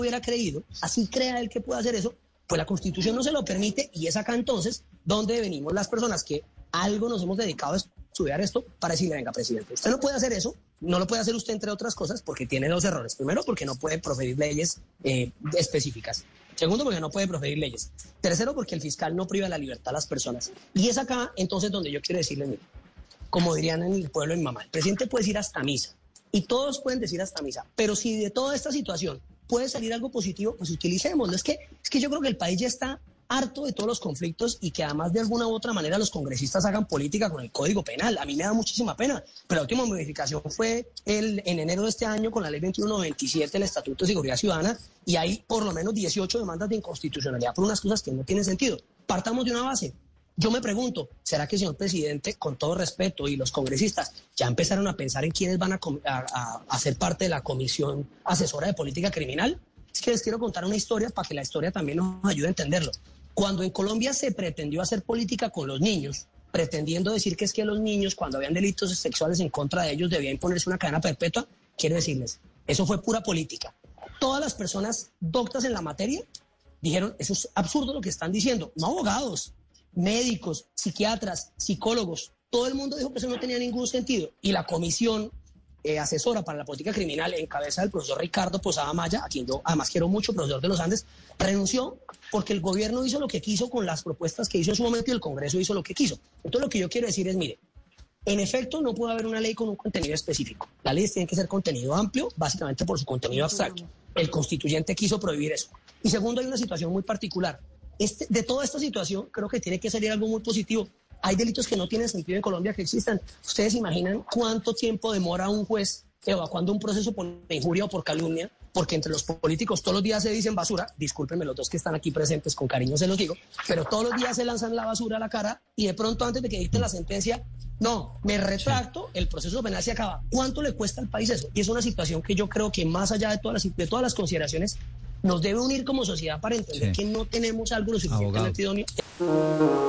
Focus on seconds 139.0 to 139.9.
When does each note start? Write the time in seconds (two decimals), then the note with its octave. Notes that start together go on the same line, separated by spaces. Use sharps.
139.20 F3
139.27 D#3
139.60 D#3
139.66 C#3